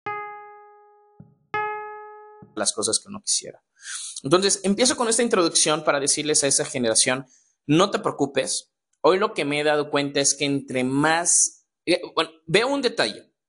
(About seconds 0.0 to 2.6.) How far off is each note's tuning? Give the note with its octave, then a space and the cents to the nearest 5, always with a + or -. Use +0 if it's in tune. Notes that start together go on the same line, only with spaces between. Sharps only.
G#4 +0
G#4 +30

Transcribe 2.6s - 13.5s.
las cosas que uno quisiera. Entonces, empiezo con esta introducción para decirles a esa generación, no te preocupes. Hoy lo que me he dado cuenta es que entre más eh, bueno, veo un detalle,